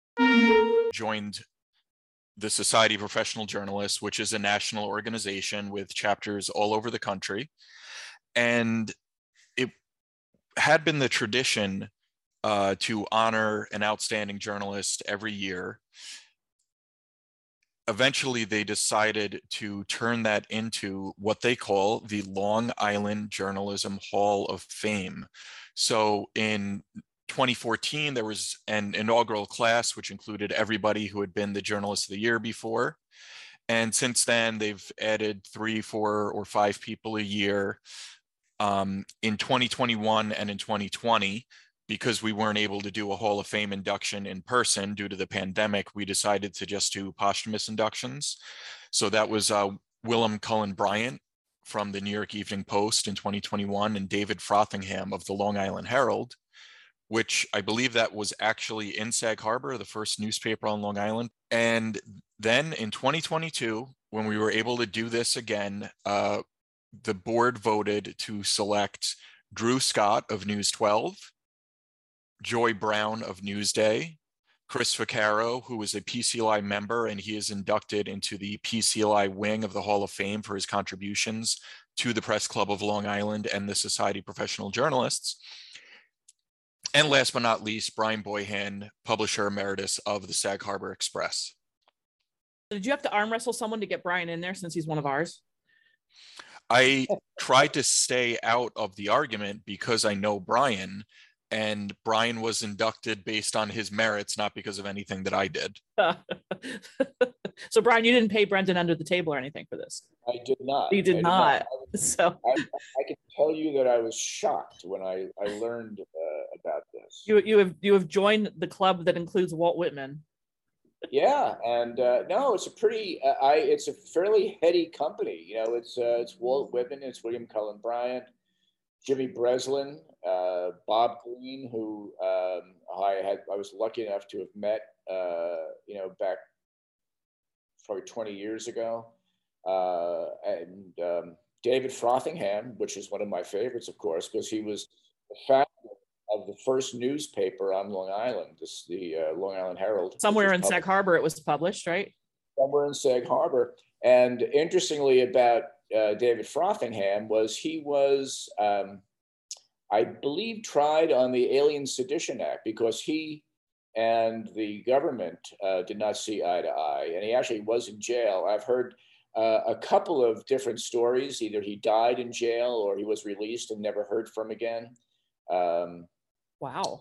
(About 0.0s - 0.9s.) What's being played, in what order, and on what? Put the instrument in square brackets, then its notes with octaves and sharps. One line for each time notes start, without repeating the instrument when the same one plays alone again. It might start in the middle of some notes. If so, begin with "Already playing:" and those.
[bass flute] C4 [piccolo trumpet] A#4
[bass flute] A#3
A4
A#4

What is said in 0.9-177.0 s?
joined the Society of Professional Journalists, which is a national organization with chapters all over the country. And it had been the tradition uh, to honor an outstanding journalist every year eventually they decided to turn that into what they call the Long Island Journalism Hall of Fame. So in 2014, there was an inaugural class which included everybody who had been the journalist of the year before. And since then, they've added three, four, or five people a year. Um, in 2021 and in 2020, because we weren't able to do a Hall of Fame induction in person due to the pandemic, we decided to just do posthumous inductions. So that was uh, William Cullen Bryant from the New York Evening Post in 2021 and David Frothingham of the Long Island Herald. Which I believe that was actually in Sag Harbor, the first newspaper on Long Island. And then in 2022, when we were able to do this again, uh, the board voted to select Drew Scott of News 12, Joye Brown of Newsday, Chris Vaccaro, who is a PCLI member, and he is inducted into the PCLI wing of the Hall of Fame for his contributions to the Press Club of Long Island and the Society of Professional Journalists. And last but not least, Brian Boyhan, publisher emeritus of the Sag Harbor Express. Did you have to arm wrestle someone to get Brian in there since he's one of ours? I tried to stay out of the argument because I know Brian and Brian was inducted based on his merits, not because of anything that I did. so, Brian, you didn't pay Brendan under the table or anything for this. I did not. You did, did not. not. so, I, I, can tell you that I was shocked when I I learned uh, about this. You you have you have joined the club that includes Walt Whitman. Yeah, and uh, no, it's a pretty. Uh, I it's a fairly heady company. You know, it's uh, it's Walt Whitman, it's William Cullen Bryant, Jimmy Breslin, uh, Bob Greene, who um, I had I was lucky enough to have met, uh, you know, back probably 20 years ago, uh, and um, David Frothingham, which is one of my favorites, of course, because he was the founder of the first newspaper on Long Island, this the uh, Long Island Herald. Somewhere in Sag Harbor, it was published, right? Somewhere in Sag Harbor, and interestingly about uh, David Frothingham was he was, um, I believe, tried on the Alien Sedition Act because he and the government uh, did not see eye to eye, and he actually was in jail. I've heard uh, a couple of different stories. Either he died in jail or he was released and never heard from again. Um, wow!